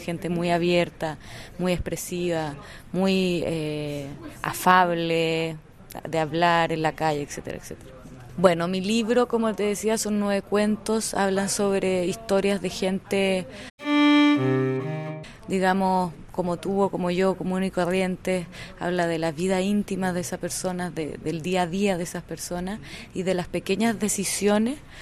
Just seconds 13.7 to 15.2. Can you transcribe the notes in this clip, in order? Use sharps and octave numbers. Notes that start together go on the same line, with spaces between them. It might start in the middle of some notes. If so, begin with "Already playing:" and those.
D4
C3
D#3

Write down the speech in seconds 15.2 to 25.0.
digamos, como tú o como yo, común y corriente, habla de la vida íntima de esas personas, del día a día de esas personas y de las pequeñas decisiones